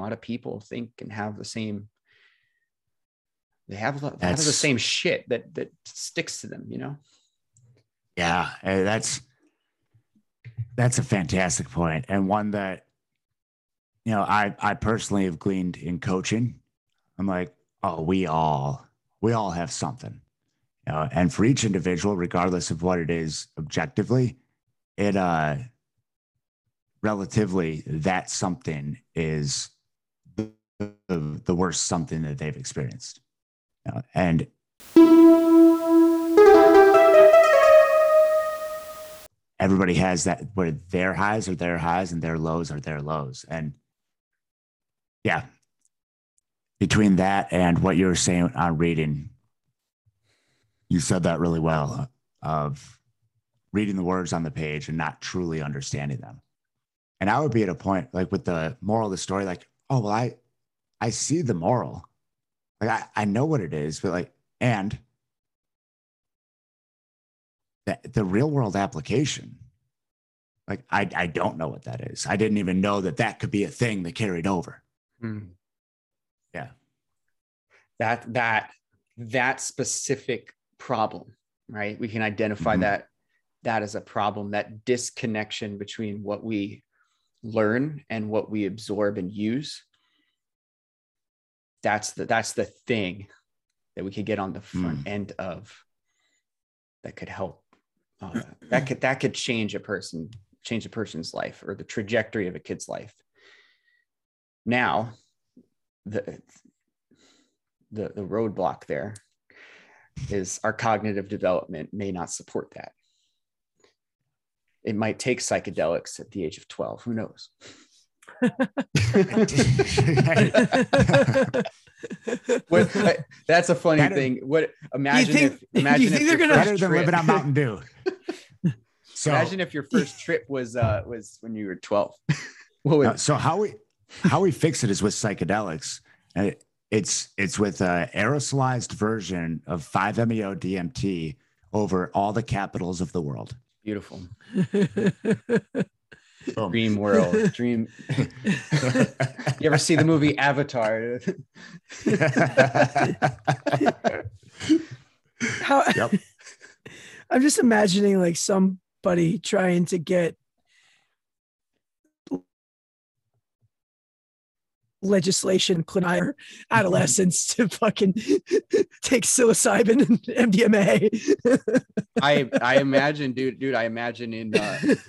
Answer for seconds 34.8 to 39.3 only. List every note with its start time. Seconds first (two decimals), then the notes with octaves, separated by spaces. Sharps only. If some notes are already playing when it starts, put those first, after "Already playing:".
34.96 E4
36.37 G#4
36.46 G4
36.54 E4
36.74 G4
36.94 E5
37.14 D#5
37.33 E5
37.43 D#5
37.53 C#5
37.63 D#5